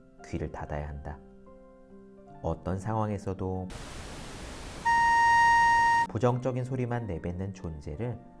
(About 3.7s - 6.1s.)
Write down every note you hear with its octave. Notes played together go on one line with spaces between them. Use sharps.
A#5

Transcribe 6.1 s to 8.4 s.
부정적인 소리만 내뱉는 존재를